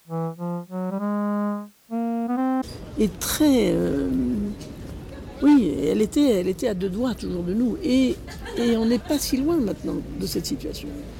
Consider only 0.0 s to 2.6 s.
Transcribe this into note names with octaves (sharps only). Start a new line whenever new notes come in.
E3
F3
F#3
G3
G#3
A#3
B3
C4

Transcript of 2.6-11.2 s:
et très... euh, oui, elle était, elle était à deux doigts toujours de nous. Et, et on n'est pas si loin maintenant de cette situation.